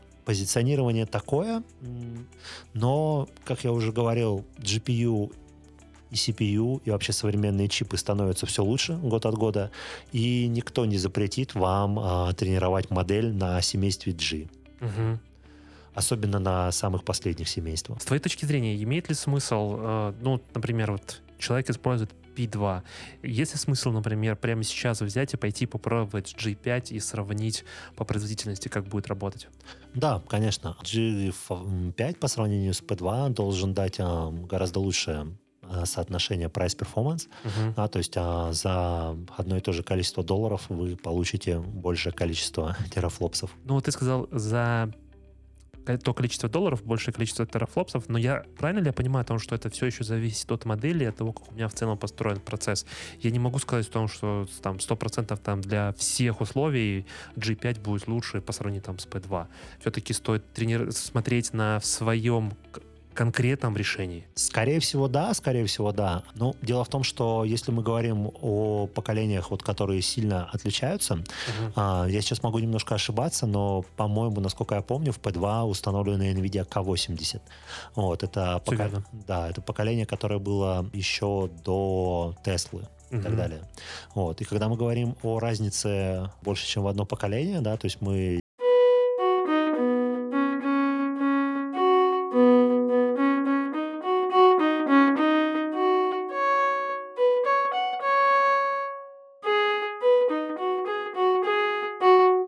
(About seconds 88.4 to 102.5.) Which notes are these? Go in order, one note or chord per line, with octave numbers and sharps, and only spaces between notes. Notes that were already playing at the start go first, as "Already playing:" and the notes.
B4
F#4
D#4
B3
C#4
C#4
C#4
F#4
B3
B3
C#4
C#4
D#4
F#4
F#4
D#4
C#4
D#4
F#4
C#5
B4
C#5
F#5
C#5
G#4
B4
D#4
F#4
G#4
F#4
G#4
F#4